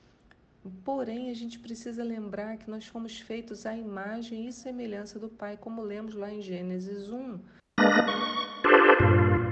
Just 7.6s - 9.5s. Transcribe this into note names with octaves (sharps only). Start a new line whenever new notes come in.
G#3 A#3 D4 B4 A#6
C#6
D4 F4 G4 A4 B4 C5
G2 A#2 F4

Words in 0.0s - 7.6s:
Porém, a gente precisa lembrar que nós fomos feitos à imagem e semelhança do Pai, como lemos lá em Gênesis 1,